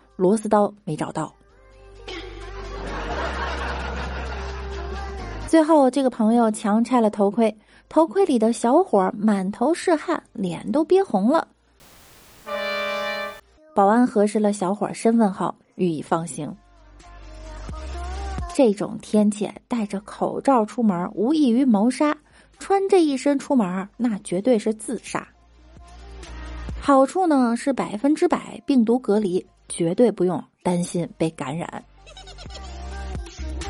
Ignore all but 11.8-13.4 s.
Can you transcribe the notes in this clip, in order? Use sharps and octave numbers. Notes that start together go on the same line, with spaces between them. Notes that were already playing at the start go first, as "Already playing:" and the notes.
G#3 A3 D5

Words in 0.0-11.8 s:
螺丝刀没找到。最后，这个朋友强拆了头盔，头盔里的小伙满头是汗，脸都憋红了。